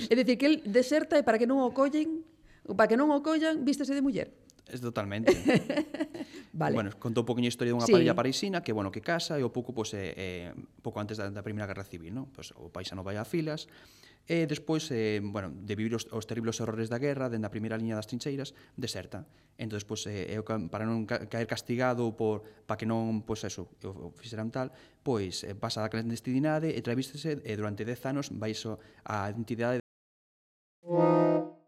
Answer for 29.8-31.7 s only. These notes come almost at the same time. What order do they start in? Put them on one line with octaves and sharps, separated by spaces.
F3 E3 D#4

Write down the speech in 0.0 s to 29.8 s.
é dicir, que el deserta e para que non o collen para que non o collan, vístese de muller. Es totalmente. vale. Bueno, contou un poquinho a historia dunha sí. parella parisina que, bueno, que casa e o pouco, pois, pues, eh, eh, pouco antes da, da Primeira Guerra Civil, non? Pois, pues, o paisano vai a filas e despois, eh, bueno, de vivir os, os terribles horrores da guerra, dende a primeira liña das trincheiras, deserta. Entón, pois, eh, eu, para non caer castigado por, para que non, pois, eso, o, o fixeran tal, pois, eh, pasa da clandestinidade e travístese e durante 10 anos vai iso a entidade